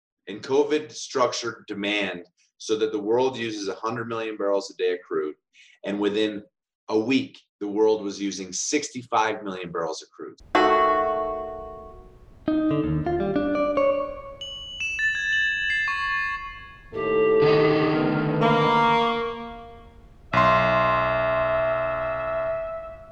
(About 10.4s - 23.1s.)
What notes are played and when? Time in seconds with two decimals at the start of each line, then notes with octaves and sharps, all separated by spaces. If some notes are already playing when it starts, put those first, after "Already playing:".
10.55 D#3 A3 F#4
12.48 D#4
12.71 D3
12.84 D#2
13.06 F4
13.20 G3
13.36 D4
13.55 D5
13.77 C#5
14.41 F#7
14.80 E7
14.99 A6
15.15 G#6
15.33 F#7
15.70 C7
15.88 C#6
16.93 D#2 A2 G4 A4
17.42 D3 D#3 D#4
17.92 A3 B3 A#4
18.42 A#3 B5
18.81 C#6
20.33 B1 E5 C6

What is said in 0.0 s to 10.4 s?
And COVID structured demand so that the world uses 100 million barrels a day of crude. And within a week, the world was using 65 million barrels of crude.